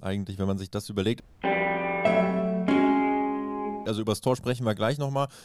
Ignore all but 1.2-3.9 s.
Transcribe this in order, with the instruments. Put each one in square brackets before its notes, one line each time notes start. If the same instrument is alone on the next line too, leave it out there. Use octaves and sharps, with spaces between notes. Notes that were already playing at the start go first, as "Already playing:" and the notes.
[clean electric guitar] F2 G3
[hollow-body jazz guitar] F#3 A3 E5
[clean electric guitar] G#3 [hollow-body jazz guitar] C#4 F#4